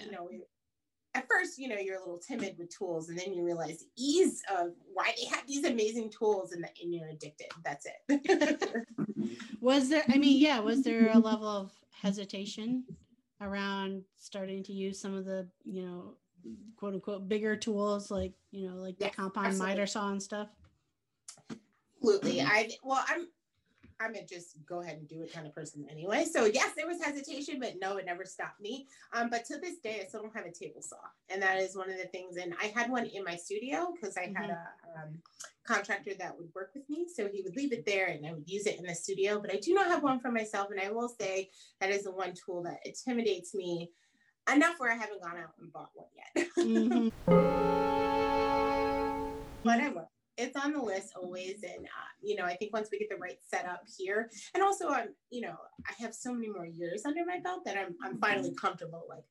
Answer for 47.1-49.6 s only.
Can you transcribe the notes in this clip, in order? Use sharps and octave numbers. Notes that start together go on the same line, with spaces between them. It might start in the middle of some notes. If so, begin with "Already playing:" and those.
F3 C#4 G#4 A4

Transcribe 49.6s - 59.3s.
but I will. It's on the list always and uh, you know i think once we get the right setup here and also i'm you know i have so many more years under my belt that i'm, I'm finally comfortable like